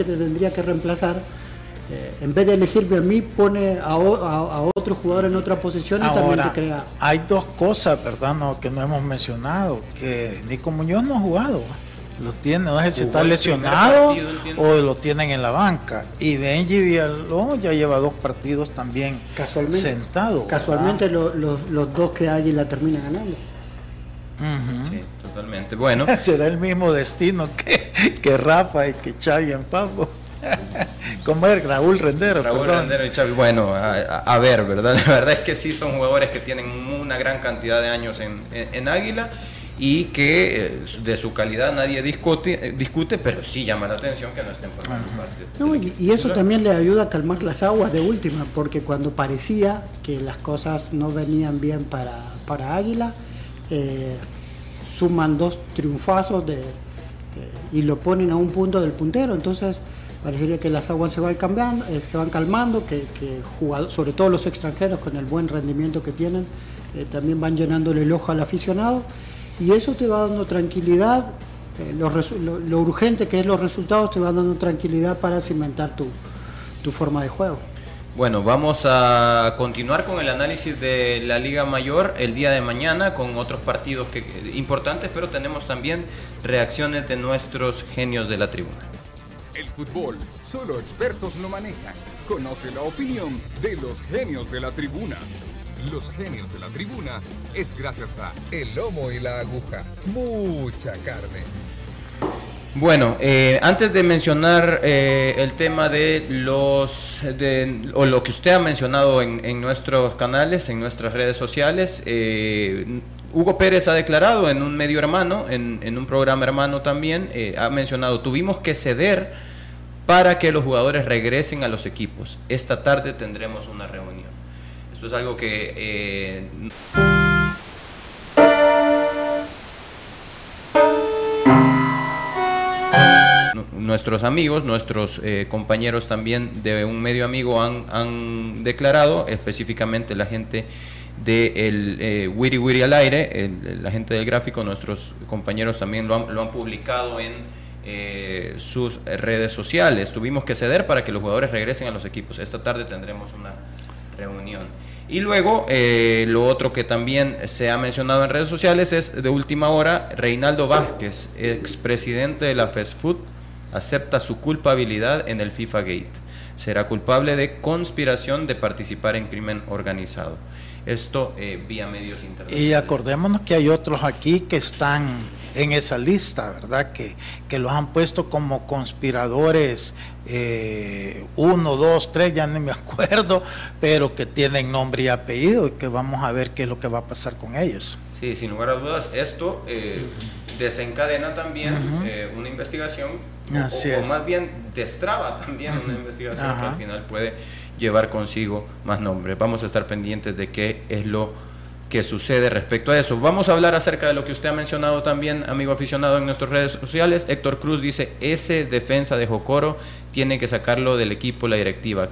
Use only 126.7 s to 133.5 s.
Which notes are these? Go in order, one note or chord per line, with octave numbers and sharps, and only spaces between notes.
C2 D#3 G3 F4
D4 A#4 E5
D4 D#4 A4
D#2 C3 B5
F#4
C#3 F3 F#5 G5 G6 G#6